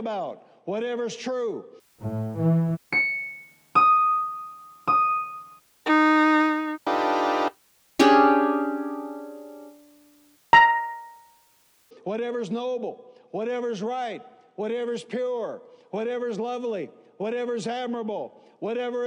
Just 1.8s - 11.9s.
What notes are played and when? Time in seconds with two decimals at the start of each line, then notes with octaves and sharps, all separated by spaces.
1.99 A2
2.38 E3
2.92 C#7
3.75 D#6
4.88 D#6
5.86 D#4
6.87 D4 D#4 F4 G4 A4 B4
7.99 C#4 D4 G4 G#4
10.53 A#5